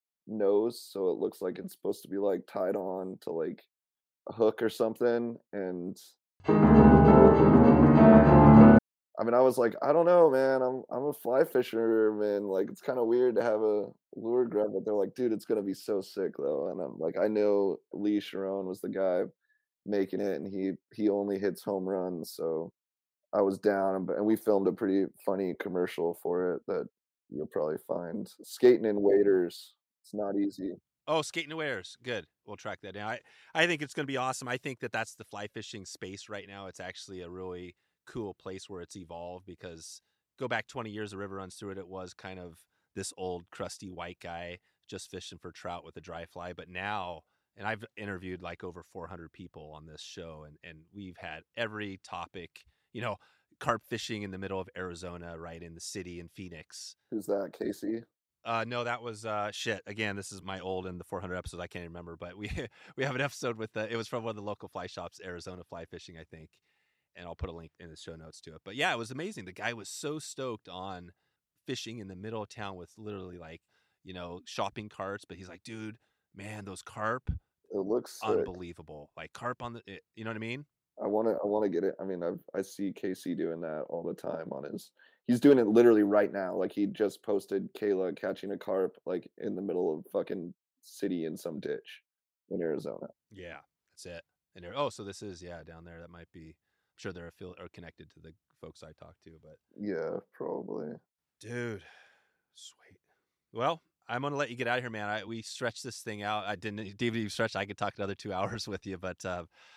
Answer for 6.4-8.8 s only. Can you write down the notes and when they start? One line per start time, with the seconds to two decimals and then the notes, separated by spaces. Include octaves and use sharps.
6.48 D#3 G#3
6.63 D2
6.78 C3 D#3 G#3 B3
6.93 D#3
7.07 G3 C4 E4 A4
7.22 E2
7.38 C3 D#3 G#3
7.53 D#2
7.68 D3 F#3
7.82 D#3
7.97 F#3 A3
8.12 D2
8.27 F3
8.32 D3
8.42 A2
8.57 F#3 B3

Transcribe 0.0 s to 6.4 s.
nose, so it looks like it's supposed to be like tied on to like a hook or something. And